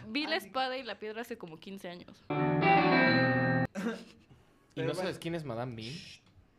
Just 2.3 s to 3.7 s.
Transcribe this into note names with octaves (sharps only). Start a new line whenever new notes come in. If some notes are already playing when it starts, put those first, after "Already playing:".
Already playing: D3 D4 F#4
E2
F#3 E4 G4
D4 F#4
E2
C4 E4
B2 C4
E2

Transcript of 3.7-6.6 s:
¿Y Pero no bueno. sabes quién es Madame Mim?